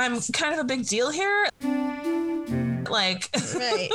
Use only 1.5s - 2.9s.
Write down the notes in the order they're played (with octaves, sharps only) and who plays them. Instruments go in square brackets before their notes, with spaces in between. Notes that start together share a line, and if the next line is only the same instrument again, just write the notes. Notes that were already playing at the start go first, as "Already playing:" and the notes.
[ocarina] C4 [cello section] D4
[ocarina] E4
[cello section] F2 C3 [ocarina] A#3